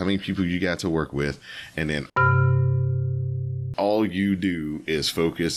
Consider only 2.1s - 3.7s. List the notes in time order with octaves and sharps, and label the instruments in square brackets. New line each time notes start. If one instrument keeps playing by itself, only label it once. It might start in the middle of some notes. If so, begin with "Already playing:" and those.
[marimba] G2 C3 F6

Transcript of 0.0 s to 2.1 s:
many people you got to work with, and then